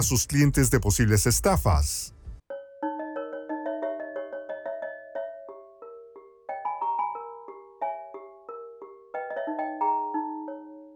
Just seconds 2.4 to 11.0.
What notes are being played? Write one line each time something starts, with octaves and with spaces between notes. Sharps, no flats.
C#5
D#4 C#5
D#5
A#4 C#5
C#5
D#4 D#5
C#5 E5
G4 C#5 E5
D#5
G4 C#5
C#5
C#5 D#5
C#5 E5
C#5 D#5
C#5 E5
G4
A#4
G4
C#5 D#5 G5
G#5 B5
G4 A#5 C#6
G#5 B5
A#4
G4
C#5 E5 G#5
G4
A#4
G4
B4 D#5 G5
D#5
C#5 E5
D#4
D#5 G5
G#4 G5 A#5
D#4
C#5